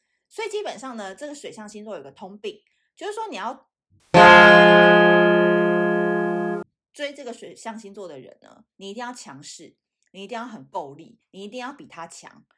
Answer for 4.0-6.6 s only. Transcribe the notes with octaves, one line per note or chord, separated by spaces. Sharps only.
F3 G#3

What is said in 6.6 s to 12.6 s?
追这个水象星座的人呢，你一定要强势，你一定要很够力，你一定要比他强。